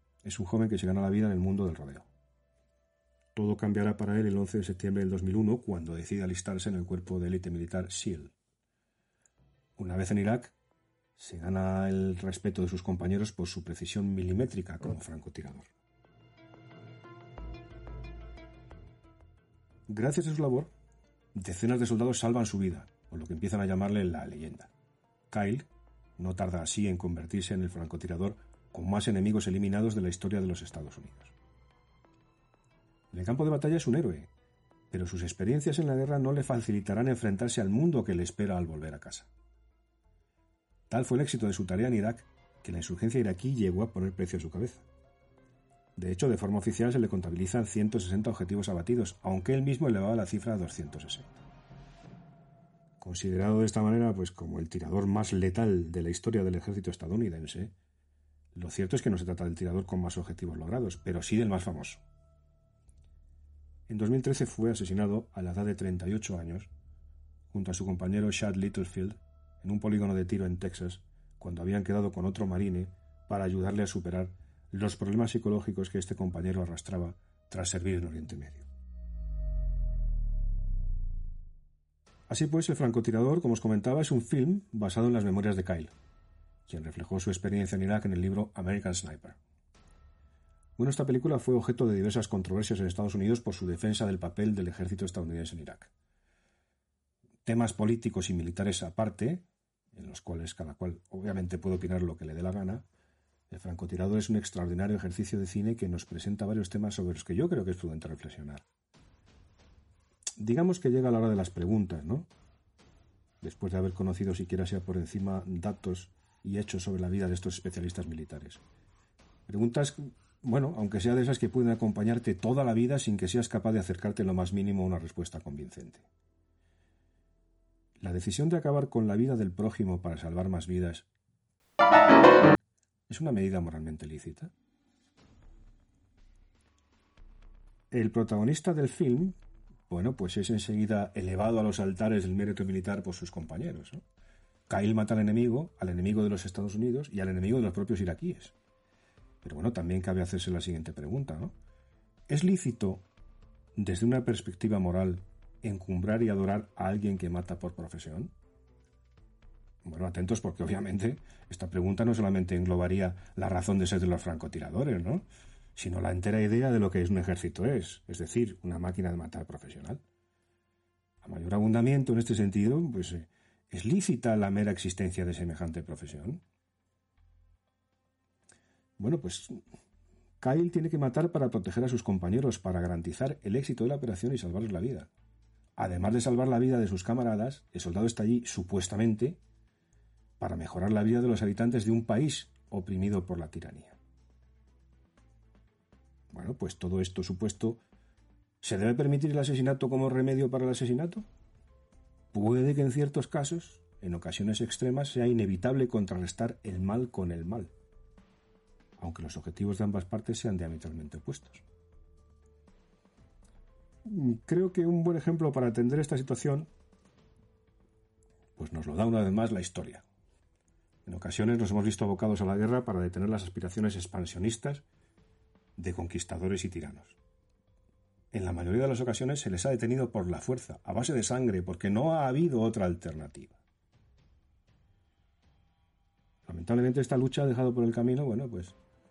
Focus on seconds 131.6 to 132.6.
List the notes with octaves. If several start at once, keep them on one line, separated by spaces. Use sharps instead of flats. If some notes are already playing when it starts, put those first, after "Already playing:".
D5 F5 B5
D#4 E5 F#5 A5 A#5
C3 A#3 C#4 E4
D4 F#4 B4 C5 A#5 C#6
G2 D3 D#3